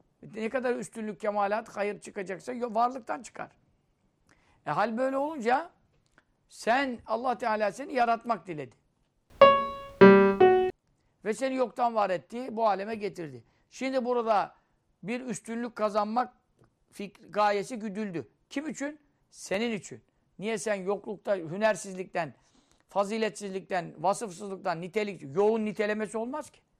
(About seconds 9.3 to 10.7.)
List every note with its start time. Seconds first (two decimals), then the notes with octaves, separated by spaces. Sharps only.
9.41 C#5
10.01 G3
10.40 F#4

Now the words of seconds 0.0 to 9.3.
Ne kadar üstünlük, kemalat, hayır çıkacaksa varlıktan çıkar. E hal böyle olunca sen Allah Teala seni yaratmak diledi.